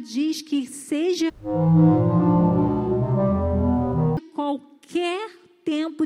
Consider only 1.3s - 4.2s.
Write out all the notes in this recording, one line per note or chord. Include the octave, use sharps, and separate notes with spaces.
G#2
E3
G#2
A#2
F3
D4
C#2
B2
C#2
C2
C3
G3
E2
B2
B3
D#2
D#3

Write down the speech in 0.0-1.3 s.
diz que seja